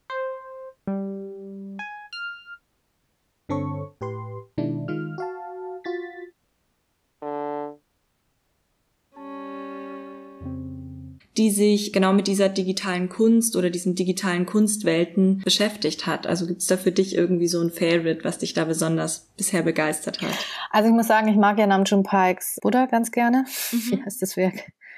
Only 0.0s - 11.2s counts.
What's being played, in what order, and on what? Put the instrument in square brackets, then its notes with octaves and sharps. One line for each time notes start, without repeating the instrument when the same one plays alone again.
[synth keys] C5
G3
G#5
F6
[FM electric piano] G2 D3 C4 A4 C#5 C#6
A2 G4 B4 C6
B2 D#3 G#3 D4 E4
D#3 G#3 F4 F6
F#4 F5 A5
F4 F#4 A6 B6
[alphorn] D3
[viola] G3 C#4 [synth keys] A5
[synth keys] F2 C#3 C4